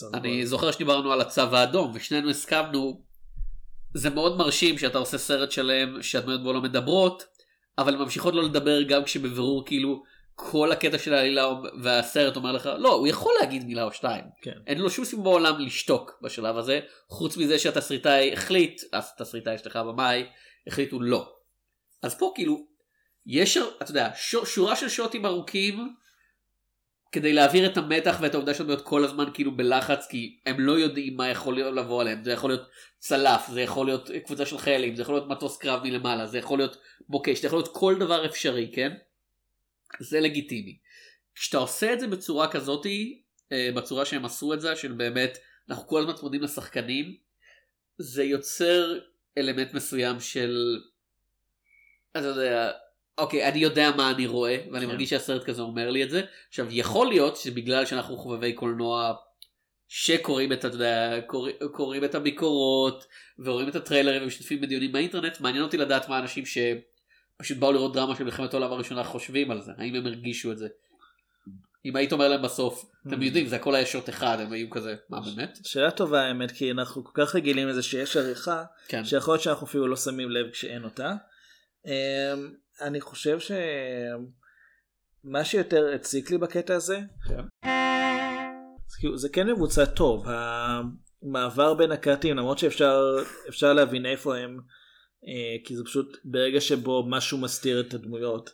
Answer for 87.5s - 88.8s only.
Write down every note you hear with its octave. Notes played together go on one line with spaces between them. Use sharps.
C4 F4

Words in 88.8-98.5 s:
זה כאילו, זה כן מבוצע טוב המעבר בין הקאטים למרות שאפשר אפשר להבין איפה הם אה, כי זה פשוט ברגע שבו משהו מסתיר את הדמויות.